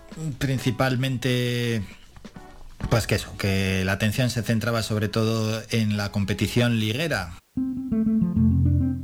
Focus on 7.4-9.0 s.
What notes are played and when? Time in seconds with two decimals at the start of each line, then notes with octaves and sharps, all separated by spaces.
7.57 C4
7.77 C4
7.92 A3
8.06 A3
8.21 F3
8.36 F2 C3 A3
8.51 C4
8.65 D4
8.81 C4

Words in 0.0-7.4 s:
principalmente pues que eso, que la atención se centraba sobre todo en la competición liguera.